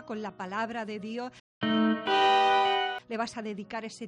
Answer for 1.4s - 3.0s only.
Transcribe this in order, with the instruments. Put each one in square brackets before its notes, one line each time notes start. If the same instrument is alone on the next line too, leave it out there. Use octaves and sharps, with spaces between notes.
[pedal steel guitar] A3 D#4
[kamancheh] G4 D#5 [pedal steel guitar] B4
[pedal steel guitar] F#5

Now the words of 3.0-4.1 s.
le vas a dedicar ese